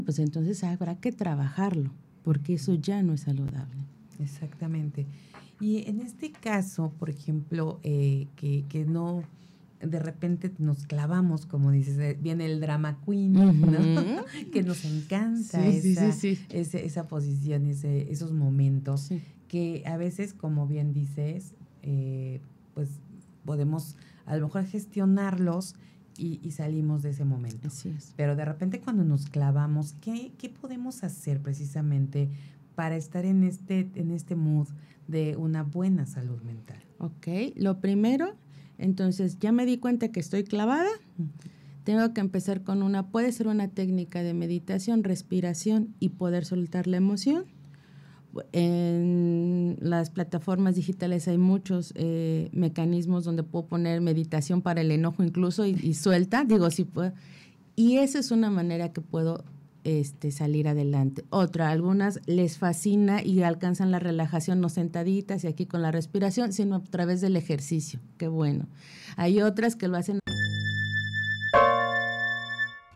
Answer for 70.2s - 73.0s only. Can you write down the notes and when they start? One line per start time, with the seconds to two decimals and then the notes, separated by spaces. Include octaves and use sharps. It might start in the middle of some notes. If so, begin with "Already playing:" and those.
70.27 G#2 D#3 A6
71.54 A#2 A#4 C#5 D5 F5 C6 C#6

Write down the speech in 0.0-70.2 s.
pues entonces habrá que trabajarlo, porque eso ya no es saludable. Exactamente. Y en este caso, por ejemplo, eh, que, que, no, de repente nos clavamos, como dices, eh, viene el drama queen, ¿no? que nos encanta esa, esa, posición, ese, esos momentos, que a veces, como bien dices, eh, pues podemos a lo mejor gestionarlos y, salimos de ese momento. Así es. Pero de repente cuando nos clavamos, ¿qué, ¿qué, podemos hacer precisamente para estar en este, en este mood de una buena salud mental? Ok, lo primero, entonces ya me di cuenta que estoy clavada. Tengo que empezar con una, puede ser una técnica de meditación, respiración y poder soltar la emoción en las plataformas digitales hay muchos eh, mecanismos donde puedo poner meditación para el enojo incluso y, suelta, digo, sí puedo. Y esa es una manera que puedo este, salir adelante. Otra, algunas les fascina y alcanzan la relajación no sentaditas y aquí con la respiración, sino a través del ejercicio. Qué bueno. Hay otras que lo hacen